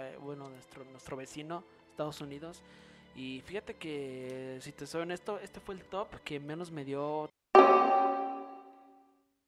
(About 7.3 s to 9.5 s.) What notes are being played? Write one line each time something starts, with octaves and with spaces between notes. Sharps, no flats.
C#4 G4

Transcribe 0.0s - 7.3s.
bueno, nuestro, nuestro vecino, Estados Unidos. Y fíjate que, si te soy honesto, este fue el top que menos me dio